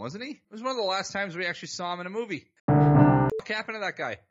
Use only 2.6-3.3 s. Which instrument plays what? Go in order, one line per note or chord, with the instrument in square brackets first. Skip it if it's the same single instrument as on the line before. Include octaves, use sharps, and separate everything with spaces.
[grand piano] C2 [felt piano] D3
[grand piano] C3 G3 D4